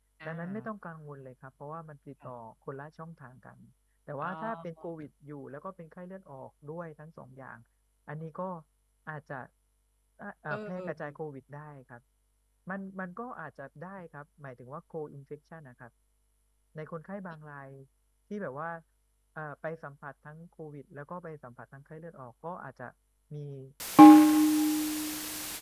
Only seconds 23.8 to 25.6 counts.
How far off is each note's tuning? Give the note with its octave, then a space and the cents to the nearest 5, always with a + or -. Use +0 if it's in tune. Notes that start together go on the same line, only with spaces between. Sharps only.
D#4 -30 G#5 -20